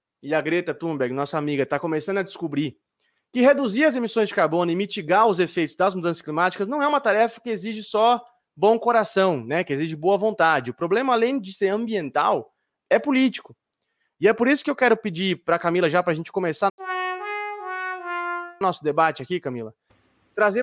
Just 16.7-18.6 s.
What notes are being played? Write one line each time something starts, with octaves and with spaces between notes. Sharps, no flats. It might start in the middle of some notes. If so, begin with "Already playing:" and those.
F#4
G#4
F#4
F4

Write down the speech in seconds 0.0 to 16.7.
e a Greta Thunberg, nossa amiga, está começando a descobrir que reduzir as emissões de carbono e mitigar os efeitos das mudanças climáticas não é uma tarefa que exige só bom coração, né? Que exige boa vontade. O problema, além de ser ambiental, é político. E é por isso que eu quero pedir para a Camila, já para a gente começar